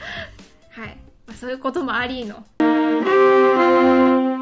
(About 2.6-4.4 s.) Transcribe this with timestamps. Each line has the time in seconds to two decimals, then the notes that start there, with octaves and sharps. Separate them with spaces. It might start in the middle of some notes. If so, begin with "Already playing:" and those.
Already playing: A#3 D#4
3.04 C4 G4
3.59 F4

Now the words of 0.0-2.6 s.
はい、まあ、そういうこともありの。